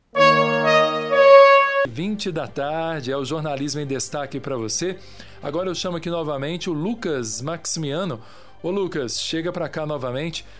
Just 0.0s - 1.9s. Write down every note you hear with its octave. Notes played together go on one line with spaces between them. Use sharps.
D#3 A#3 C#5
D#5
C#5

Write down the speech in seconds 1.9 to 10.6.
20 da tarde, é o Jornalismo em Destaque para você. Agora eu chamo aqui novamente o Lucas Maximiano. Ô Lucas, chega para cá novamente,